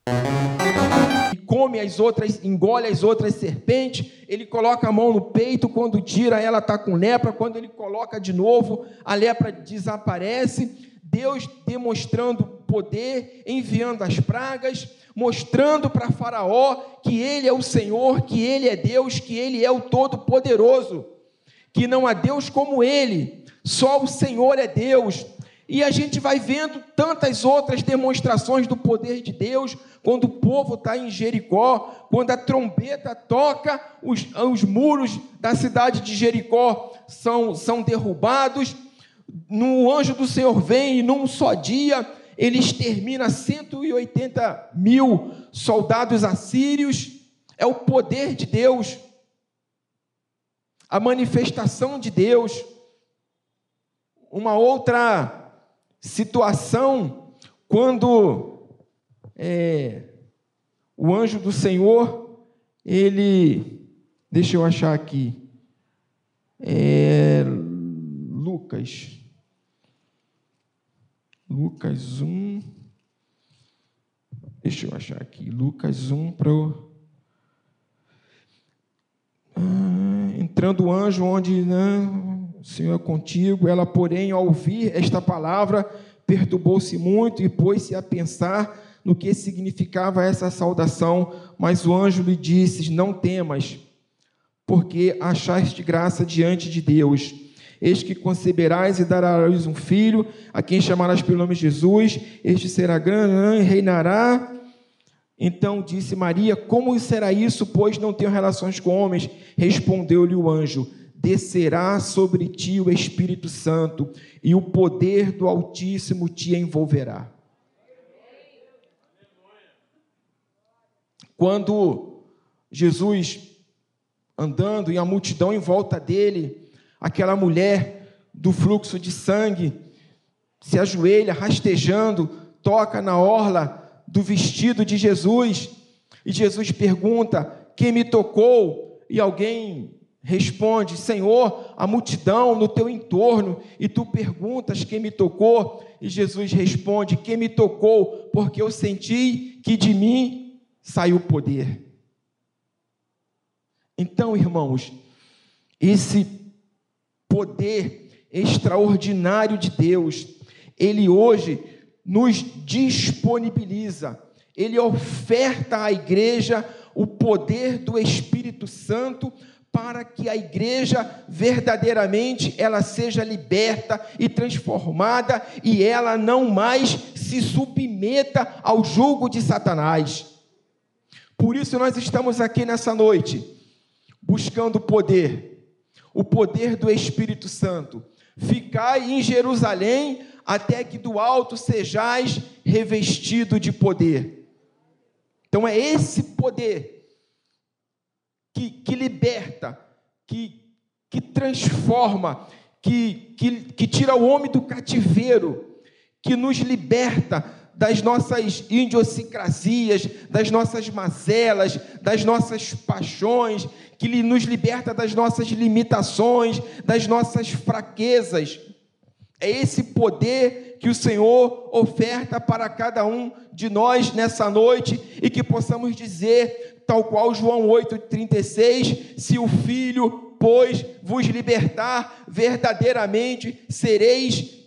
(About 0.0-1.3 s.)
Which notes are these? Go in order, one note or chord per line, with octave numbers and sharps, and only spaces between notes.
B2
C#3
F#3 G4 B6
G2 C#4
E3 B3 C#4
G5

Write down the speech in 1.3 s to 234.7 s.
e, come as outras, engole as outras serpentes. Ele coloca a mão no peito, quando tira, ela está com lepra. Quando ele coloca de novo, a lepra desaparece. Deus demonstrando poder, enviando as pragas, mostrando para Faraó que ele é o Senhor, que ele é Deus, que ele é o Todo-Poderoso, que não há Deus como ele, só o Senhor é Deus. E a gente vai vendo tantas outras demonstrações do poder de Deus, quando o povo está em Jericó, quando a trombeta toca, os, os muros da cidade de Jericó são, são derrubados, no anjo do Senhor vem e num só dia ele extermina 180 mil soldados assírios. É o poder de Deus, a manifestação de Deus. Uma outra situação, quando é, o anjo do Senhor, ele, deixa eu achar aqui, é, Lucas. Lucas 1. Deixa eu achar aqui. Lucas 1 para o. Ah, entrando o anjo onde né, o Senhor é contigo, ela, porém, ao ouvir esta palavra, perturbou-se muito e pôs-se a pensar no que significava essa saudação, mas o anjo lhe disse: Não temas, porque achaste graça diante de Deus. Eis que conceberás e darás um filho, a quem chamarás pelo nome de Jesus. Este será grande e reinará. Então disse Maria: Como será isso, pois não tenho relações com homens? Respondeu-lhe o anjo: Descerá sobre ti o Espírito Santo, e o poder do Altíssimo te envolverá. Quando Jesus andando e a multidão em volta dele, aquela mulher do fluxo de sangue, se ajoelha, rastejando, toca na orla do vestido de Jesus, e Jesus pergunta: Quem me tocou? E alguém responde: Senhor, a multidão no teu entorno, e tu perguntas: Quem me tocou? E Jesus responde: Quem me tocou? Porque eu senti que de mim saiu poder. Então, irmãos, esse poder extraordinário de Deus, ele hoje nos disponibiliza, ele oferta à igreja o poder do Espírito Santo para que a igreja verdadeiramente ela seja liberta e transformada e ela não mais se submeta ao jugo de Satanás. Por isso nós estamos aqui nessa noite buscando poder, o poder do Espírito Santo. Ficai em Jerusalém até que do alto sejais revestido de poder. Então é esse poder que, que liberta, que, que transforma, que, que, que tira o homem do cativeiro, que nos liberta das nossas idiosincrasias, das nossas mazelas, das nossas paixões, que nos liberta das nossas limitações, das nossas fraquezas. É esse poder que o Senhor oferta para cada um de nós nessa noite e que possamos dizer, tal qual João 8,36: se o Filho, pois, vos libertar, verdadeiramente sereis